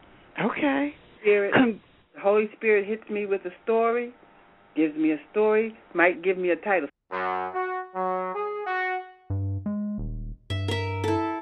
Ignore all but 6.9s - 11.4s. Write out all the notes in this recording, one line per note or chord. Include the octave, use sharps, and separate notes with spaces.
F#2
F#4
F#3
G#4
F#4
G2
G#3
D#1
G2 E5
A#4 E5
E4 A4